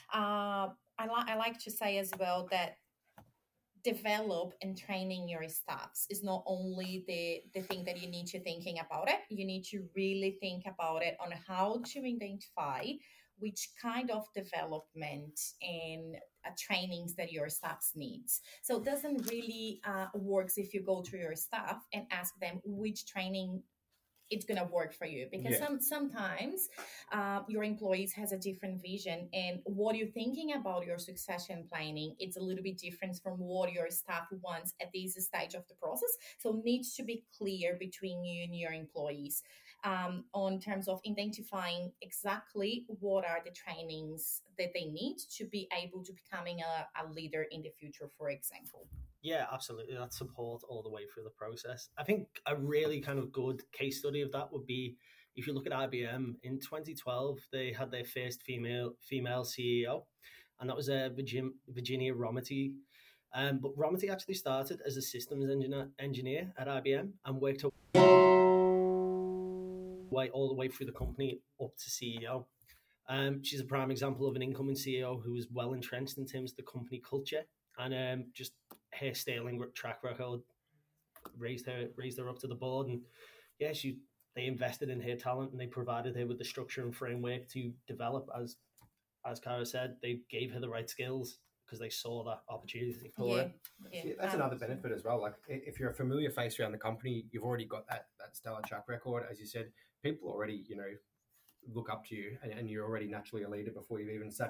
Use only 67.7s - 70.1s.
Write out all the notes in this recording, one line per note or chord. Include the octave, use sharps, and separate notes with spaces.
F#3 E5 A#5 C6